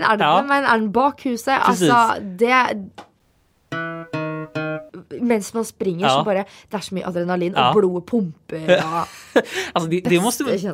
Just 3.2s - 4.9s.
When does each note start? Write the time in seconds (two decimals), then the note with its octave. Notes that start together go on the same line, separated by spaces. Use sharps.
3.72 E3
4.13 D#3
4.55 D#3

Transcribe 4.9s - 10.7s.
Mens man springer, Ja. så bare Det er så mye adrenalin, Ja. og blodet pumper. Og, Alltså det, det, måste,